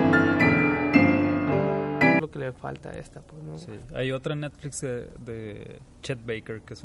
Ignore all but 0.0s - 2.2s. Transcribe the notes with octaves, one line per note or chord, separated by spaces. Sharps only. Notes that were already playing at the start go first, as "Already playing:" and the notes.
Already playing: G1 F2 E3 A3
F6 A6
E1 E2 D3 B6 D7
G1 G2 F3 C7 E7
D2 D3 G3
C3 E3 G3 B6 D7